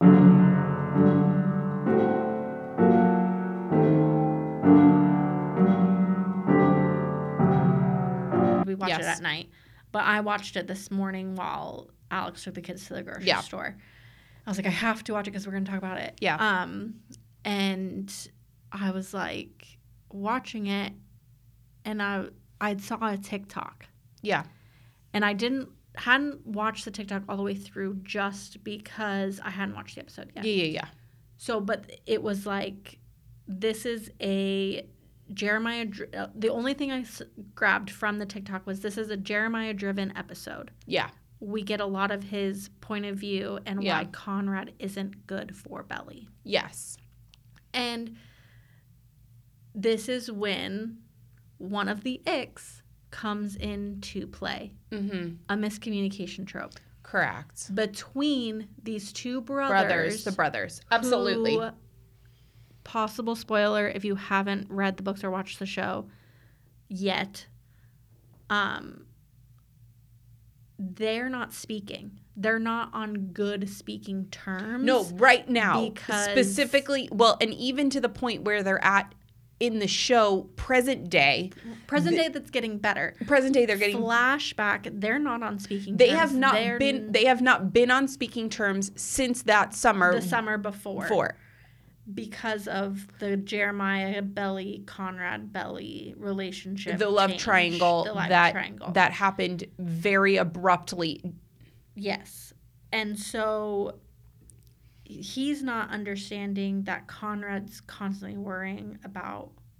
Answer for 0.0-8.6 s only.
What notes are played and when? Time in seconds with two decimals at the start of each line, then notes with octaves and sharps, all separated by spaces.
0.01 F#1 F#2 D3 F#3
0.93 G2 D3 F#3
1.86 A2 A3 C4 F#4
2.78 A#2 F#3 A#3 F#4 A4
3.70 D#2 D#3 A3 C4
4.63 D2 D3 F#3 A#3 D4
5.55 G2 F#3 A#3
6.47 F#2 D3 A3 C4 G4
7.39 D2 C3 F#3
8.31 A#1 A#2 F#3